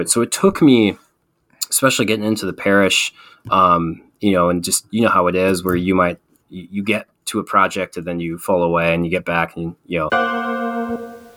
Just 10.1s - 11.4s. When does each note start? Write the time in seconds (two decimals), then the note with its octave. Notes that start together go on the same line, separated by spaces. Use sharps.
10.12 A#3 C5 F5 F#5 D6 F#6